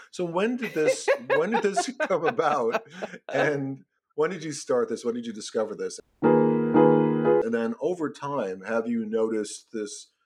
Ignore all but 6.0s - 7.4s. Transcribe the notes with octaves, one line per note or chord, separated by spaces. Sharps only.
D#3 A#3 F4 G#4 B4
D#3 A#3 F4 G#4 B4
F4 G#4 B4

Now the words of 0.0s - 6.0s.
So when did this when did this come about, and when did you start this? When did you discover this?